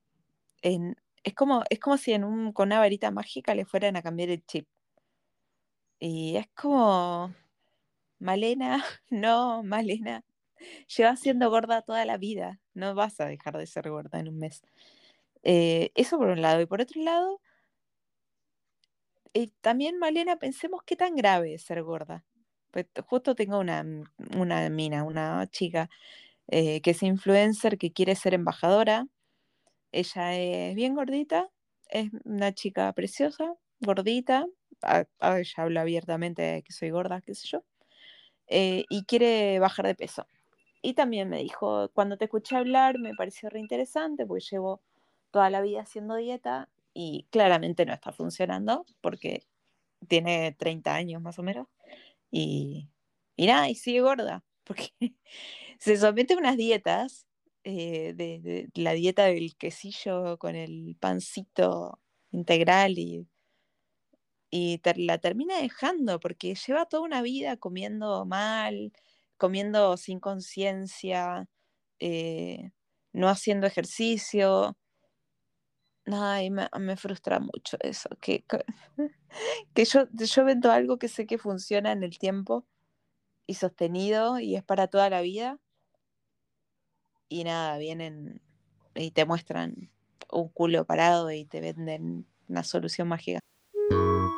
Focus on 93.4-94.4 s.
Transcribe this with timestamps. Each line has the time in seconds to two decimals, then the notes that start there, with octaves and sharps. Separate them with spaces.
93.75 G#4
93.90 F#2 E4 C#6